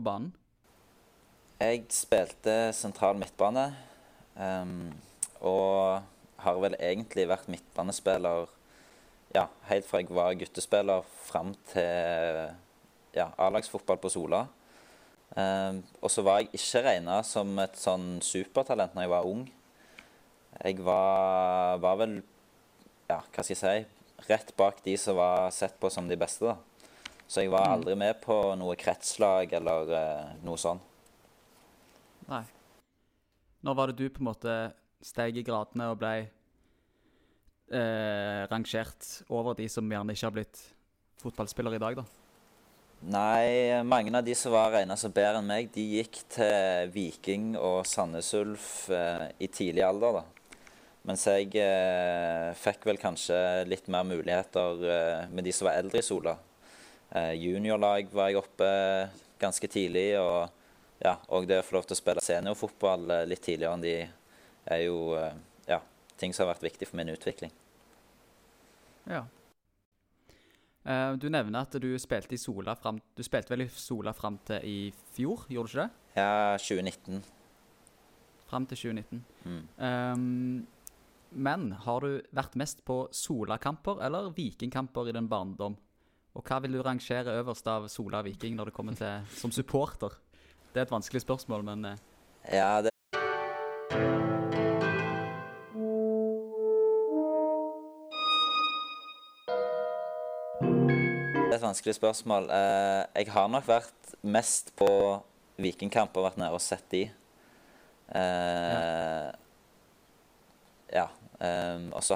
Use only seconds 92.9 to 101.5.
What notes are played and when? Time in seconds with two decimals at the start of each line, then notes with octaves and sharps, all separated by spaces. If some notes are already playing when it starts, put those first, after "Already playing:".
93.13 F#4 G4 A4 D5 F#5
93.90 A2 C3 E3
94.52 E3 A3
94.81 G4 B4 C5 E5
94.99 C5
95.73 A3
96.50 A4
97.10 D#4
98.14 D#6
99.48 B4 D#5 F5
100.61 C#3 F3 B3 F4 G4 A#4
100.89 G#6 C#7
101.34 C#4 D#4 G4 A#4 F5 B5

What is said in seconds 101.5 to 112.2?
er et vanskelig spørsmål. Uh, jeg har nok vært mest på vikingkamp og vært nede og sett de. Uh, ja. ja. Um, og så